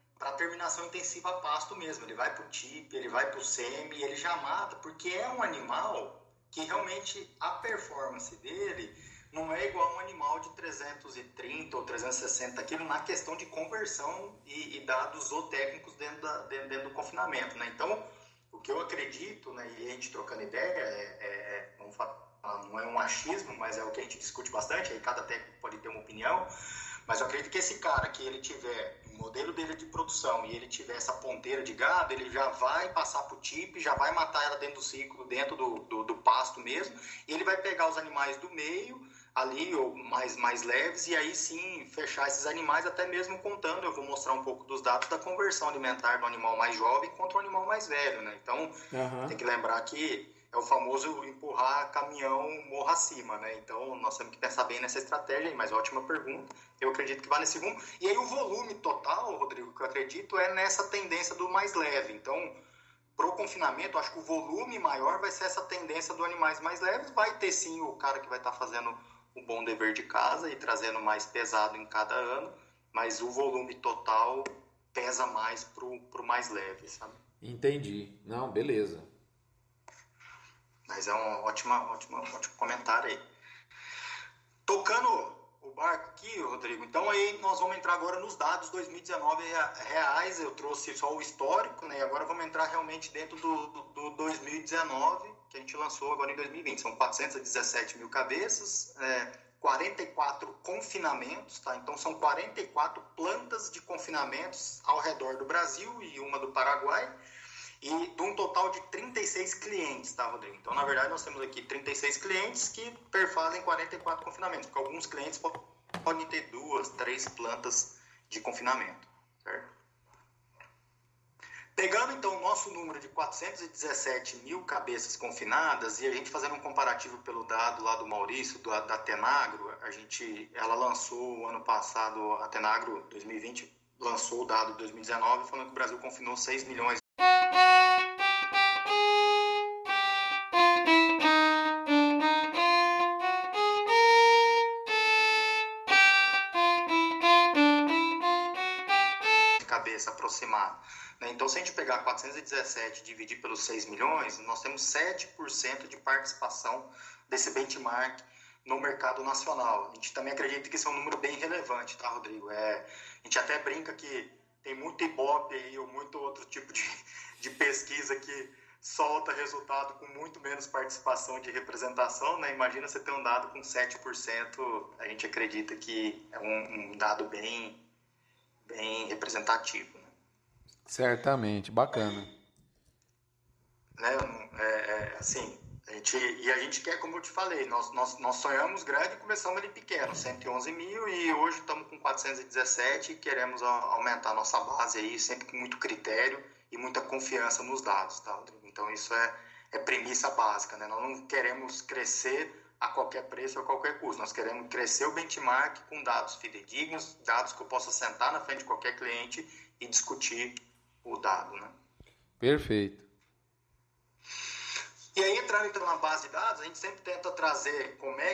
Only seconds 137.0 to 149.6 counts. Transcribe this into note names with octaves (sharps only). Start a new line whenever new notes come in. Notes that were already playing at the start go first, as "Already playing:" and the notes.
F#4
F#4
G4
G4
G#4
G4
F4
E4
D#4
D4
D#4
F4
F#4
G#4
A#4
A4
G4
F4
E4
F4
D4
E4
F4
F#4
G4
A4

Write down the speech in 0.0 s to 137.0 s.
para terminação intensiva a pasto mesmo. Ele vai para o TIP, ele vai para o SEMI, ele já mata, porque é um animal que realmente a performance dele não é igual um animal de 330 ou 360 quilos na questão de conversão e, e dados zootécnicos dentro, da, dentro, dentro, do confinamento, né? Então, o que eu acredito, né, e a gente trocando ideia, é, é, é vamos falar, não é um achismo, mas é o que a gente discute bastante, aí cada técnico pode ter uma opinião, mas eu acredito que esse cara que ele tiver o modelo dele de produção e ele tiver essa ponteira de gado, ele já vai passar para o TIP, já vai matar ela dentro do ciclo, dentro do, do, do pasto mesmo, e ele vai pegar os animais do meio, ali, ou mais, mais leves, e aí sim fechar esses animais, até mesmo contando, eu vou mostrar um pouco dos dados da conversão alimentar do animal mais jovem contra o animal mais velho, né? Então, uhum. tem que lembrar que é o famoso empurrar caminhão morra acima, né? Então, nós temos que pensar bem nessa estratégia aí, mas ótima pergunta. Eu acredito que vai nesse rumo. E aí, o volume total, Rodrigo, que eu acredito, é nessa tendência do mais leve. Então, pro confinamento, acho que o volume maior vai ser essa tendência do animais mais leves. Vai ter sim o cara que vai estar tá fazendo o bom dever de casa e trazendo mais pesado em cada ano, mas o volume total pesa mais pro, pro mais leve, sabe? Entendi. Não, beleza. Mas é um ótimo, ótimo, ótimo comentário aí. Tocando o barco aqui, Rodrigo, então aí nós vamos entrar agora nos dados 2019 reais, eu trouxe só o histórico, né? E agora vamos entrar realmente dentro do, do, do 2019 que a gente lançou agora em 2020. São 417 mil cabeças, é, 44 confinamentos, tá? Então são 44 plantas de confinamentos ao redor do Brasil e uma do Paraguai. E de um total de 36 clientes, tá, Rodrigo? Então, na verdade, nós temos aqui 36 clientes que perfazem 44 confinamentos, porque alguns clientes podem ter duas, três plantas de confinamento, certo? Pegando então o nosso número de 417 mil cabeças confinadas e a gente fazendo um comparativo pelo dado lá do Maurício, do, da Tenagro, a gente, ela lançou ano passado, a Tenagro 2020 lançou o dado de 2019 falando que o Brasil confinou 6 milhões